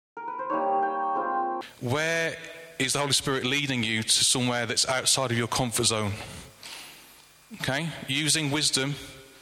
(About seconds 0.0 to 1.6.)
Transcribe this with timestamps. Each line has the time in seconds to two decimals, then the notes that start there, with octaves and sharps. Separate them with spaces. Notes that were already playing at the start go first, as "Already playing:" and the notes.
0.17 A#4
0.28 B4
0.39 C5
0.50 G3 A#3 D#4 C#5
0.82 G5
1.15 G#3 C4 F4